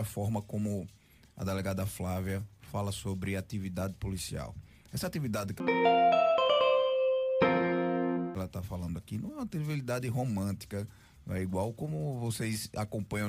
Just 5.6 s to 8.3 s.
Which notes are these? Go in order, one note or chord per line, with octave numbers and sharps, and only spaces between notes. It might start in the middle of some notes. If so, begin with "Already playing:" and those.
Already playing: F3 C4
A#4
F5
E5
C5
D5
C5
F3 C4 F4 A#4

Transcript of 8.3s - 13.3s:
ela está falando aqui não é uma atividade romântica, é igual como vocês acompanham